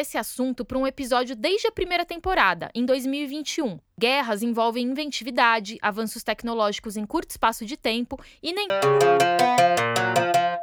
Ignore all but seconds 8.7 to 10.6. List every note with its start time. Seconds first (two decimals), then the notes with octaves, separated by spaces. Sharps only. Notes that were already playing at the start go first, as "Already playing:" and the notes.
Already playing: G3
8.82 C#3
9.01 F3
9.20 F3
9.39 B3
9.58 F3
9.77 A#2
9.96 F#3
10.16 F3
10.34 F3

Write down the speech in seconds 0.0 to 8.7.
esse assunto para um episódio desde a primeira temporada, em 2021. Guerras envolvem inventividade, avanços tecnológicos em curto espaço de tempo e nem